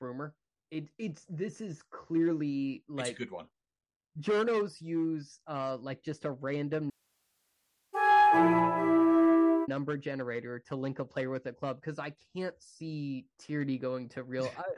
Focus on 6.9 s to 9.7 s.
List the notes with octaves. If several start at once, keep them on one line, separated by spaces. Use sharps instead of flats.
G4 A4 G#5
A#2 F3 E4
E4 G4 E5